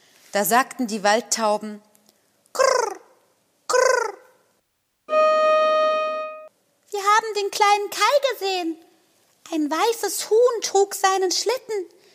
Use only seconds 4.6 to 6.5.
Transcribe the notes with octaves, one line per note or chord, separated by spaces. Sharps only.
D#5